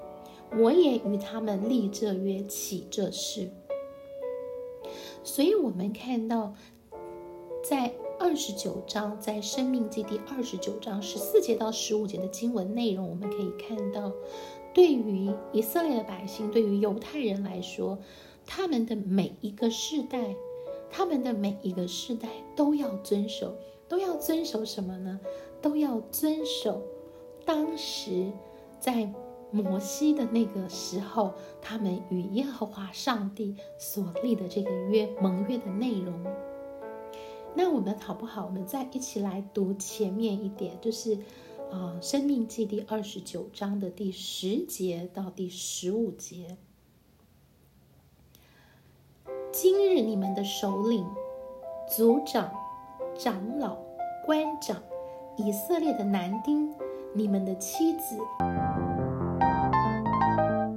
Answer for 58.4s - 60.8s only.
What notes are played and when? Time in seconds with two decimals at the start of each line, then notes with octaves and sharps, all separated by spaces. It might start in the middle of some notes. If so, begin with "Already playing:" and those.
Already playing: F2 G5
58.56 G1
58.77 F2
58.98 C3
59.21 F2
59.41 C2 G5 A#5
59.63 C3
59.73 A5 C6
59.85 A3
60.06 A1 A#5
60.13 C6
60.21 G5 A#5
60.27 A2
60.38 D#5 G5
60.49 A3